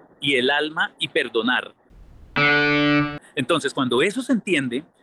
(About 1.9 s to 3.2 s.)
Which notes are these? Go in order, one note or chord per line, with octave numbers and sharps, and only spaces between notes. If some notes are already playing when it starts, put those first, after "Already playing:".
D3